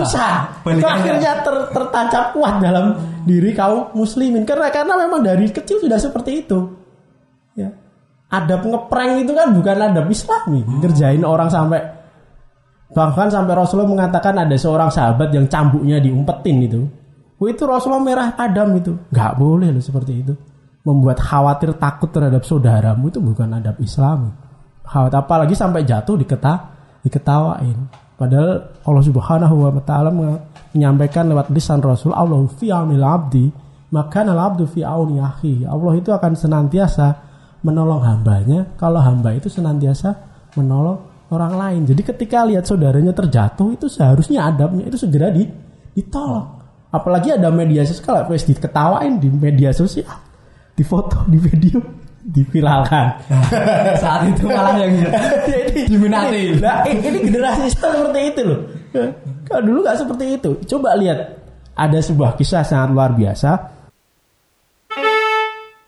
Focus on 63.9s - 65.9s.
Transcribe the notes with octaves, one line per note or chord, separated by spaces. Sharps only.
A4
C#4
A4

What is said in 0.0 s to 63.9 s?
susah, Itu akhirnya ter- tertancap kuat dalam diri kaum muslimin. Karena karena memang dari kecil sudah seperti itu. Ya. Adab ngeprank itu kan bukan adab islami. Ngerjain orang sampai bahkan sampai Rasulullah mengatakan ada seorang sahabat yang cambuknya diumpetin itu. Wah, itu Rasulullah merah padam itu. Nggak boleh loh seperti itu. Membuat khawatir takut terhadap saudaramu itu bukan adab islami khawatir apalagi sampai jatuh diketa diketawain. Padahal Allah subhanahu wa ta'ala menyampaikan lewat lisan Rasul Allah fi abdi maka abdu fi auni akhi. Allah itu akan senantiasa menolong hambanya. Kalau hamba itu senantiasa menolong orang lain jadi ketika lihat saudaranya terjatuh itu seharusnya adabnya itu segera di, ditolong apalagi ada media sosial kalau diketawain di media sosial di foto di video diviralkan Saat itu malah yang Jadi, Diminati. ini- Nah, ini generasi seperti itu loh. Kalau dulu nggak seperti itu. Coba lihat ada sebuah kisah sangat luar biasa